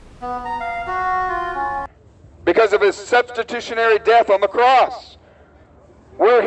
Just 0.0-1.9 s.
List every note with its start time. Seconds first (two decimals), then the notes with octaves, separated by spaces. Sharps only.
0.21 B3
0.45 A#5
0.60 F5
0.87 F#4
1.29 F4
1.55 C#4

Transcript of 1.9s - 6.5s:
because of his substitutionary death on the cross, where